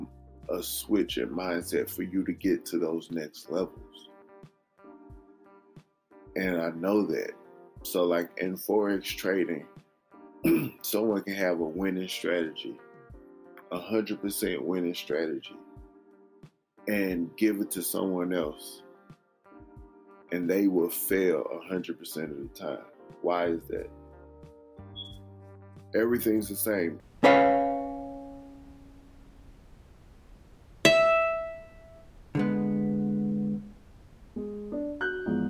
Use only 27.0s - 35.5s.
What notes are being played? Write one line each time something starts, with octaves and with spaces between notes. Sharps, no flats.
C#4 B4 C#5 F5
E5
D3 G#3 B3
G#3
D4
F#4 F#6 G6
E2 G#2 F3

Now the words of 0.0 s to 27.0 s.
a switch in mindset for you to get to those next levels. And I know that. So, like in Forex trading, someone can have a winning strategy, a 100% winning strategy, and give it to someone else. And they will fail 100% of the time. Why is that? Everything's the same.